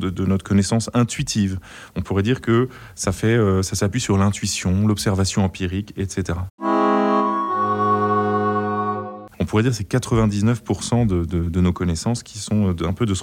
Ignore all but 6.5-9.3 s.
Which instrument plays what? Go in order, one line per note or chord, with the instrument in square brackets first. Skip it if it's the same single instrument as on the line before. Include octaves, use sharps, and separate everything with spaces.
[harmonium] G#3 C4 E4 [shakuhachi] C#6
[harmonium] G#2 F#4